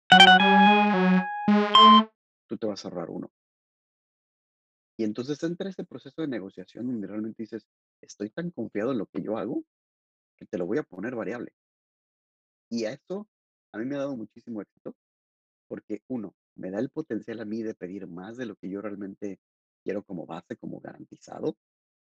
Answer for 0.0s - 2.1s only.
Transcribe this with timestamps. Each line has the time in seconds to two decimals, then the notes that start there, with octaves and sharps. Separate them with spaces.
0.12 F#3 F#5
0.20 G5
0.27 F#5
0.40 G3 G#5
0.67 G#3
0.94 F#3
1.48 G#3
1.75 A3 C6